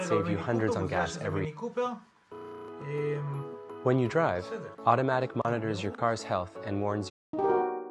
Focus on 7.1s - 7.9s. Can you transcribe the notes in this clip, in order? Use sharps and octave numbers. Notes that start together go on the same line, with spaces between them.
D#4
G4
A#4
F#4